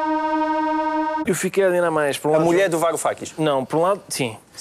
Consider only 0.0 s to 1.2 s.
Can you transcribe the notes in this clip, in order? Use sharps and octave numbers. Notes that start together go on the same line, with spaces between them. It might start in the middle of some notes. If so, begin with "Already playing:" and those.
Already playing: D#4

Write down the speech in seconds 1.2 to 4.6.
Eu fiquei a admirar mais. Por um A lado, mulher do Varoufakis. Não, por um lado, sim.